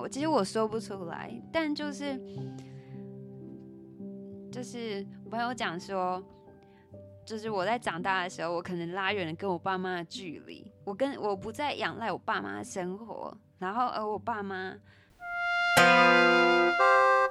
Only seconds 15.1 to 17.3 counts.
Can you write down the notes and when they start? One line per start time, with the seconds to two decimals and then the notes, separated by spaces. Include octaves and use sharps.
15.22 F5
15.77 F3 B3
16.79 G4 C5